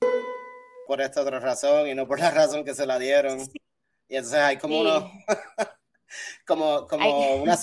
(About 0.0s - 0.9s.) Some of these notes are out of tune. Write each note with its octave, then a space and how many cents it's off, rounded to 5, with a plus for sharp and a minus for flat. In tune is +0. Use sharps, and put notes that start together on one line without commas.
B4 +20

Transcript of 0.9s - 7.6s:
por esta otra razón y no por la razón que se la dieron. Y entonces hay como sí. uno, como, como unas